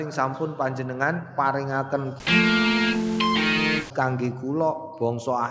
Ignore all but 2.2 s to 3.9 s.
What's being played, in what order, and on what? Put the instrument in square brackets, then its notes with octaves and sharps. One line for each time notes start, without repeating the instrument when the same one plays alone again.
[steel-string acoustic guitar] F3 A3 [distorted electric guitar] A#3
[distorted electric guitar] C6
D#4 A#4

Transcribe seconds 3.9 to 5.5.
kangge kula bangsa